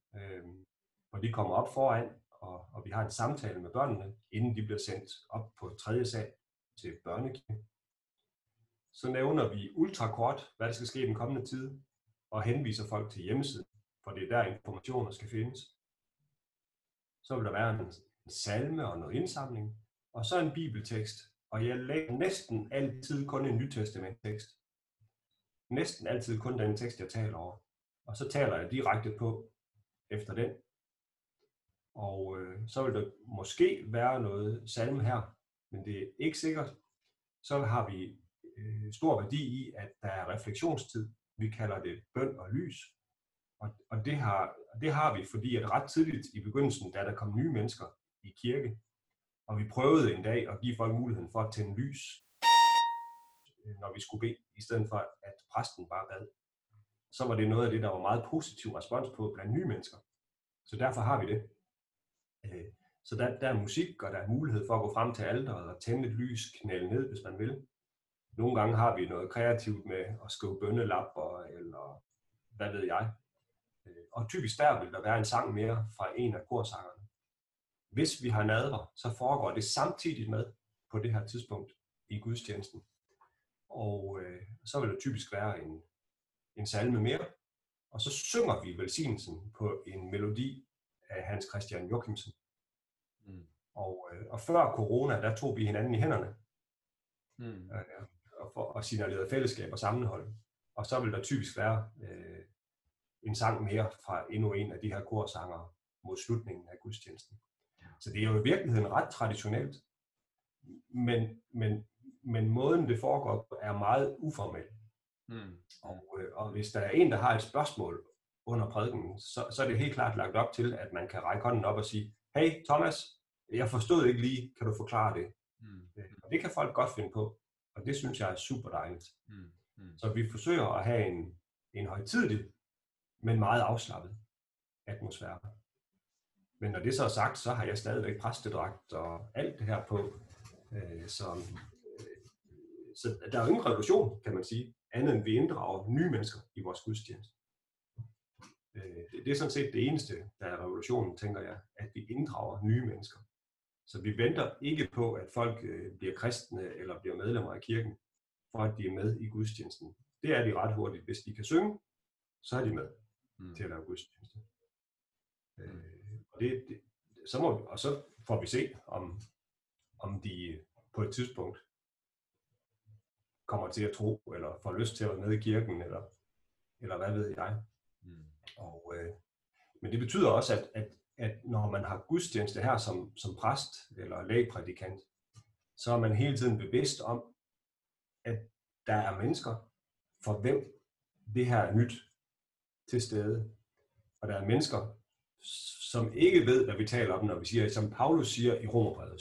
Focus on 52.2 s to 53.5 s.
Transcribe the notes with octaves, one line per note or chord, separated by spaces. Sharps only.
A#5